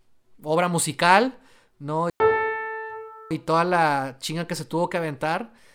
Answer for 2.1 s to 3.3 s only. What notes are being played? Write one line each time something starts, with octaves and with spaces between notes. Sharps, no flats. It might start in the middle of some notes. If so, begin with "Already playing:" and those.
A4